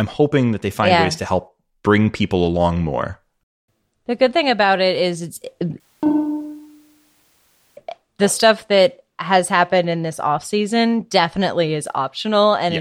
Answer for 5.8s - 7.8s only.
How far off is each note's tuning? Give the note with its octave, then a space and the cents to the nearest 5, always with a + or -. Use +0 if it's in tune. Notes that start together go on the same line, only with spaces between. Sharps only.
D4 +40